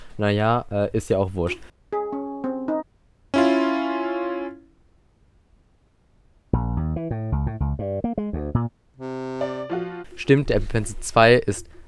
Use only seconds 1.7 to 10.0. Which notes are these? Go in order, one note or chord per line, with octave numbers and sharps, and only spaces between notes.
G#4
C#4
C4
D#4
C#4 E4 F4
A#1
D#2
E3
A2
C#2
A2
C#2
G2
A#3
G#3
D2
A#2
C3
D5
F3 F4 F#4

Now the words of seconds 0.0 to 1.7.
Naja, äh, ist ja auch wurscht.